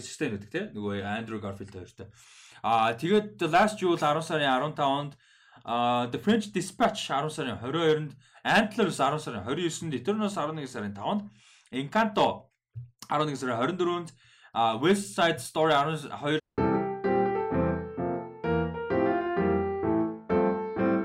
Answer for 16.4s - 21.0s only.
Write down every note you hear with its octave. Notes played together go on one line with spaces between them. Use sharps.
C3 E3 G3 A4
G4
A#2 G3 C4 G4
G4
A4
E2 C3 G3 C4
C3 F3 A#3
E2 E3 A#3 A#4
A#4
A2 F3 C4 G4
F4
F4
F2 E3 G3 A#3 G4
A2 E3 A3 A4
G2 F3 A3 C4 A4
A2 G3 C4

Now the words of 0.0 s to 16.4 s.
Chastain гэдэг тийм нөгөө Andrew Garfield хоёртой. Аа тэгээд Last Duel 10 сарын 15-нд аа The French Dispatch 10 сарын 22-нд Antlers 10 сарын 29-нд Eternals 11 сарын 5-нд Encanto 11 сарын 24-нд а West Side Story 12